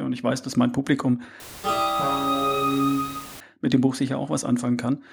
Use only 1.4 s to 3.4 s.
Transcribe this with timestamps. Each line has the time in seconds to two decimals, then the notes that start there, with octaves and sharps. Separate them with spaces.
1.64 G3 E4 D#6
1.99 C#3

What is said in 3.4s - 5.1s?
mit dem Buch sicher auch was anfangen kann.